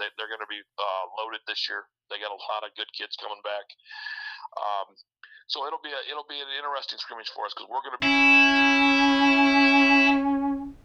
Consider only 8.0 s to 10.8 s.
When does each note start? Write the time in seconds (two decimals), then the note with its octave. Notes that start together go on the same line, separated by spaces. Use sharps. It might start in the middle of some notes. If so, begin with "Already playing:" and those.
8.03 C#4 E4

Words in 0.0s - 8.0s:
They, are going to be uh, loaded this year. They got a lot of good kids coming back. Um, so it'll be a, it'll be an interesting scrimmage for us because we're going to